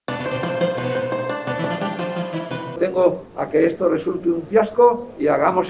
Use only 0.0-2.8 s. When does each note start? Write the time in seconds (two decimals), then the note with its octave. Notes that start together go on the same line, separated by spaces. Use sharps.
0.08 B2 D4
0.20 B2
0.26 C5
0.31 C3
0.43 F3 C5
0.60 F3 C5
0.77 B2 C5
0.95 C5
1.12 C5
1.29 D4
1.47 B2 D4
1.59 E3
1.64 D4
1.70 F3
1.81 G3 D4
1.99 F3 C5
2.16 F3 E4
2.33 E3 E4
2.51 C3 B4